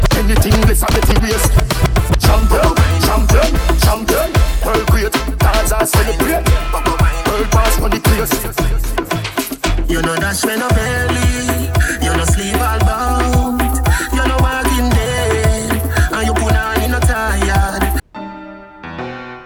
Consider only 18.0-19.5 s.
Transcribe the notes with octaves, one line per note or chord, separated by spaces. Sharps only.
G3 D#4 A5
E2
B2 C5 F#5 G5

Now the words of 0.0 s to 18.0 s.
anything less a the race. Champion, champion, champion, world great. Gaza celebrate. World class funny place. You know that's when belly, you know sleep all bound, you know walking dead, and you put on in no tired.